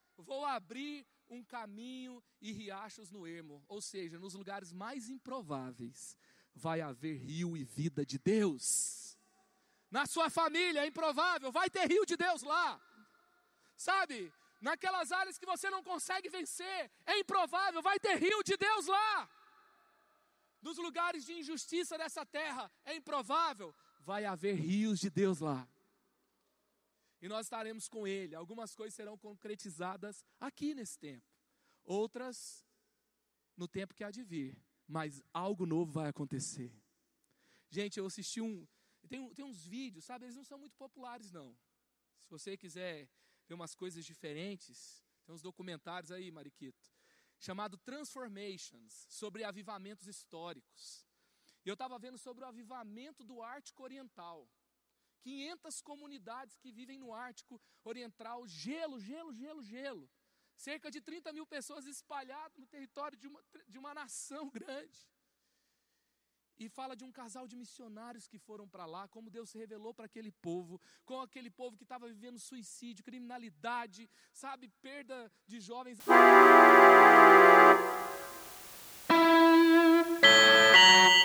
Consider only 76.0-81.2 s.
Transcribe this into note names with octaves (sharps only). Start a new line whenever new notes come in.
F#3 B3 E4 F4 G4 G#4
E4
A4 C#5 B6 G7
F#4 A#5 B6 F7 F#7